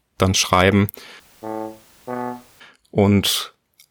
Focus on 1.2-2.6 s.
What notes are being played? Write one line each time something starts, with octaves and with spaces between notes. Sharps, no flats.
A2
B2